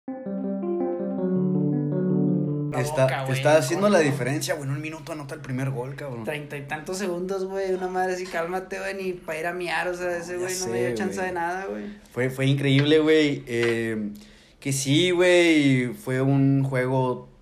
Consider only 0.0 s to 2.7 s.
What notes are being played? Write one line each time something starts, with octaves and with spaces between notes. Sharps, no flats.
C4
G3
G3
F4
C4
G3
F#3
D3
D3
B3
F#3
D3
F3
D3